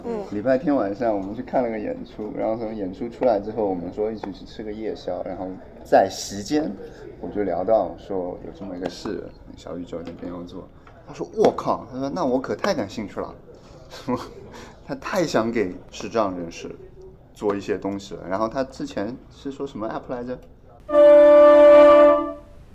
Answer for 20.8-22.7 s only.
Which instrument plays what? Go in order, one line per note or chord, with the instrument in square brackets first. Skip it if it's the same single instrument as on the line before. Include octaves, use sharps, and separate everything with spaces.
[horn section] D4 E4 D5